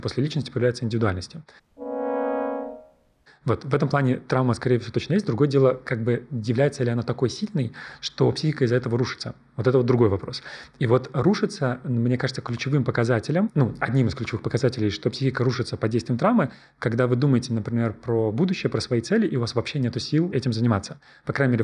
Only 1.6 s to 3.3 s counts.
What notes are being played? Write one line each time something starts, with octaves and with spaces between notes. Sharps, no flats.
A#3 B3 C#4 B4 D#5